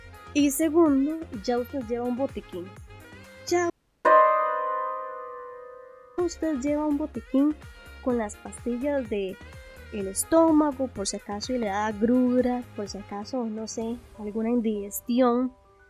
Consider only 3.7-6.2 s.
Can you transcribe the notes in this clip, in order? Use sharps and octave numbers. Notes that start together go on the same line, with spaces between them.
B4 C5 D5 D#5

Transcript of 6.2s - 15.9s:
usted lleva un botiquín con las pastillas de el estómago, por si acaso y le da grura, por si acaso, no sé, alguna indigestión